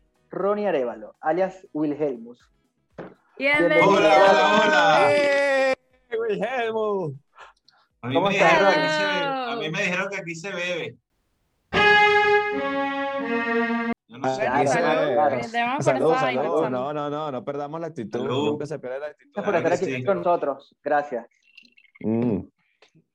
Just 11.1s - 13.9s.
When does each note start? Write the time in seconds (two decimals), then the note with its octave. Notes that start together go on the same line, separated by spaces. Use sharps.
11.74 G#4
12.56 C#4
13.23 A#3